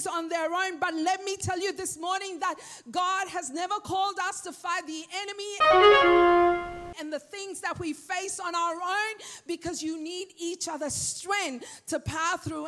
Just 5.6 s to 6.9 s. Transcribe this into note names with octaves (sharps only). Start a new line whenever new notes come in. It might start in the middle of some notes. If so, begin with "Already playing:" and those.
D#5
F#4
G#4
C#5
F4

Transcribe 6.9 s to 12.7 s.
and the things that we face on our own because you need each other's strength to power through